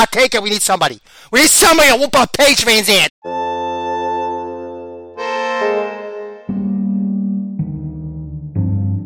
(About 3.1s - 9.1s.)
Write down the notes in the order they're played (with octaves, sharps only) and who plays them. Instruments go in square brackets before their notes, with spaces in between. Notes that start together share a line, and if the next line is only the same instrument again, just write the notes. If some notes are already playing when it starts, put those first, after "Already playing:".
[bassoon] F2 [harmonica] A5
[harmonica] A#3 A4 C5
[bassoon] G#3
[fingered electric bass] G3 A#3 B3 C#4
D2 D#3
G2 F3 C4 D4